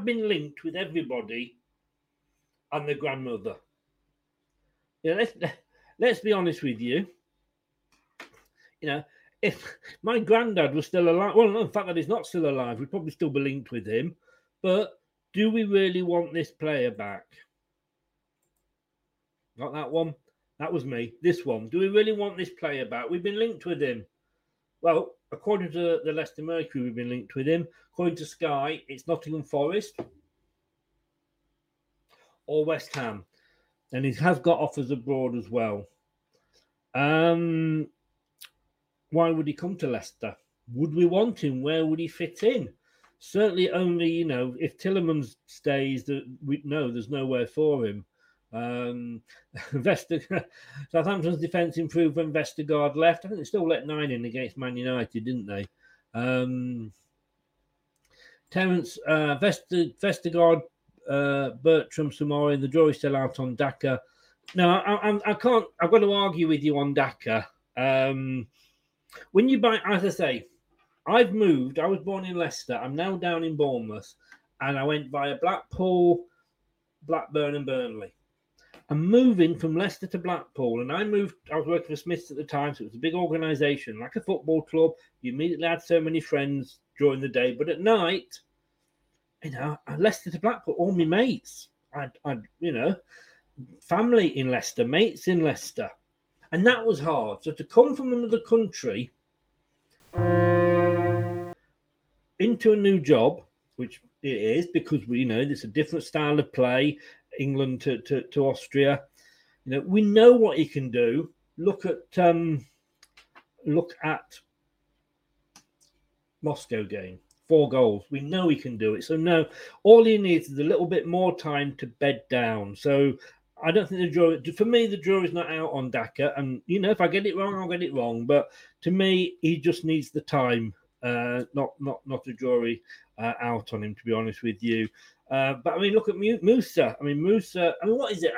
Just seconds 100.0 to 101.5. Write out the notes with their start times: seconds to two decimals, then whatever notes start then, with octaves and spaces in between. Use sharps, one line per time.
100.18 A2 F3